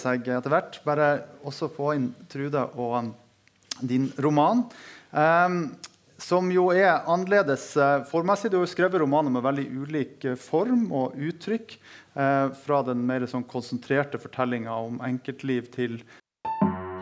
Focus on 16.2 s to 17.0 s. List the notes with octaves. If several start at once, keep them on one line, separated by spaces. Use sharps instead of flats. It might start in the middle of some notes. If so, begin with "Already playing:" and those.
A5
F#2